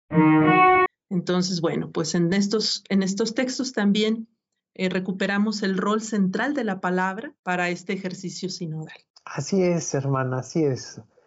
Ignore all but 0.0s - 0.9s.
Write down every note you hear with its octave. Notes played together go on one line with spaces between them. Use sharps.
D#3
F#4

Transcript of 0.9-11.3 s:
Entonces, bueno, pues en estos, en estos textos también eh, recuperamos el rol central de la palabra para este ejercicio sinodal. Así es, hermana, así es.